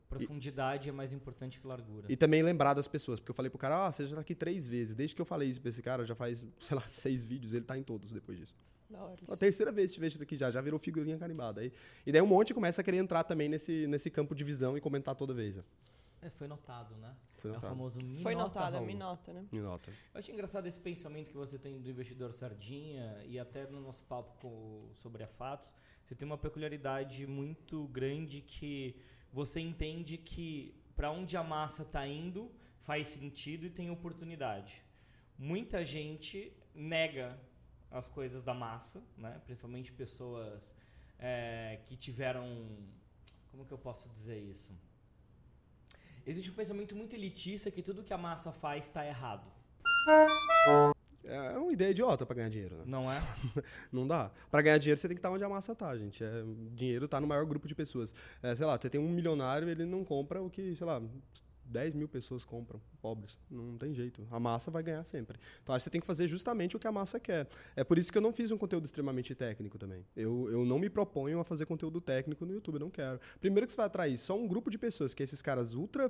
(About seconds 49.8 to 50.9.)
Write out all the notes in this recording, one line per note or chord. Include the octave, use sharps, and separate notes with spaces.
F6
D#4
D6
E5
D3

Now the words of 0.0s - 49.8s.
Profundidade e, é mais importante que largura. E também lembrar das pessoas, porque eu falei pro cara, ah, você já tá aqui três vezes. Desde que eu falei isso pra esse cara, já faz, sei lá, seis vídeos, ele tá em todos depois disso. A terceira vez que te vejo aqui já, já virou figurinha carimbada. Aí, e daí um monte começa a querer entrar também nesse, nesse campo de visão e comentar toda vez. É, foi notado, né? Foi notado. É o famoso me Foi nota, notado, me nota, né? Me nota. Eu achei engraçado esse pensamento que você tem do investidor sardinha e até no nosso papo com, sobre a Fatos, você tem uma peculiaridade muito grande que você entende que para onde a massa está indo faz sentido e tem oportunidade. Muita gente nega as coisas da massa, né? principalmente pessoas é, que tiveram. Como que eu posso dizer isso? Existe um pensamento muito elitista que tudo que a massa faz está errado.